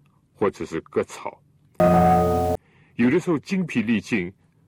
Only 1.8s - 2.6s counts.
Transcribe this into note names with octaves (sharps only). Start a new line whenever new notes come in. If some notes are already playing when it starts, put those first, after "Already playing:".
Already playing: F2 F3 D#5 F#5
F#5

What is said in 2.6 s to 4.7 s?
有的时候精疲力尽，